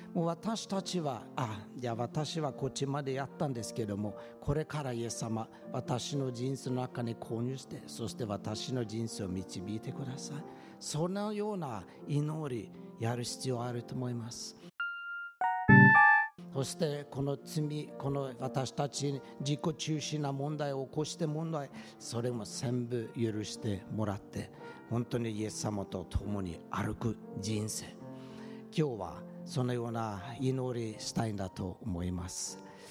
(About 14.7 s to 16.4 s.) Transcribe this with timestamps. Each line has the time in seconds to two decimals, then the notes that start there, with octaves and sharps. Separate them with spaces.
14.80 F6
15.41 F#5 A#5
15.69 A#2 C#3 G3 A5
15.95 G#5 D6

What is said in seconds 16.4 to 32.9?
そしてこの罪この私たち自己中心な問題を起こして問題それも全部許してもらって本当にイエス様と共に歩く人生。今日はそのような祈りしたいんだと思います、